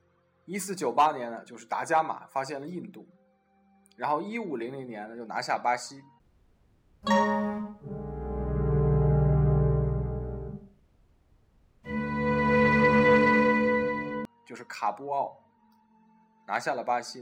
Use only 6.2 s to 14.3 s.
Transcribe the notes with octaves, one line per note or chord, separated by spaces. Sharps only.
G#3 C#5 A#5
B1 D3 G3 G#3
D2 B4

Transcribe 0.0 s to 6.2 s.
一四九八年呢，就是达伽马发现了印度，然后一五零零年呢，就拿下巴西，